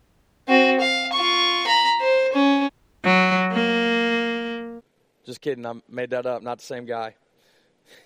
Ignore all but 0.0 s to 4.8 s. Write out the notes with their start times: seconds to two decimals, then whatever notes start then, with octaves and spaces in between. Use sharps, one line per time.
0.48 C4 F#4
0.80 F5
1.13 F4 C#6
1.67 A#5 B5
2.01 C5
2.33 C#4
3.05 F#3
3.53 A#3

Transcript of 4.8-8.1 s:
Just kidding, I made that up, not the same guy.